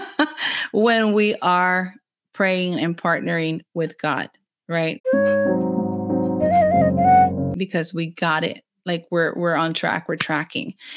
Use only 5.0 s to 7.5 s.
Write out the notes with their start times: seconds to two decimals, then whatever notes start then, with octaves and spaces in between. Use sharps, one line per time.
5.05 C5
5.13 G#2 C#5
5.45 F#3 C4 D#4
5.78 G#2
6.09 F#3 C4 D#4
6.41 F#1 D#5
6.51 F5
6.62 D#5
6.71 F#2 C#3 G#3 C4 F5
6.82 D#5
6.97 F5
7.04 F#1 F#5
7.38 C#3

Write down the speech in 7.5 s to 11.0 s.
Because we got it. Like we're we're on track, we're tracking,